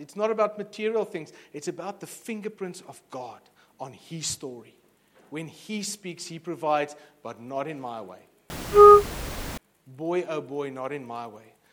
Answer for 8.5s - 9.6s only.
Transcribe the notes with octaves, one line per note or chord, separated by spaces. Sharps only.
G#4